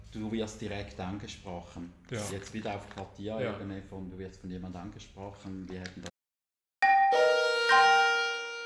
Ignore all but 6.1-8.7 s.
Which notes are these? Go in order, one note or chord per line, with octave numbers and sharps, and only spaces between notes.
G5 A#6
A#4 B4 D#5
G5 C6 G6 A#6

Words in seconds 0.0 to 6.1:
du wirst direkt angesprochen. Ja. Jetzt wieder auf Quartierebene, ja. von, du wirst von jemandem angesprochen, wir hätten da